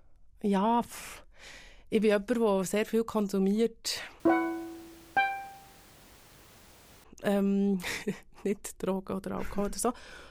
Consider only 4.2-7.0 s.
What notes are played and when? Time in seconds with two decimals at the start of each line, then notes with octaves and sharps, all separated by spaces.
4.25 E4 C#5 F#5
5.17 G5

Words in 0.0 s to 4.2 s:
ja, pff. ich bin jemand, der sehr viel konsumiert,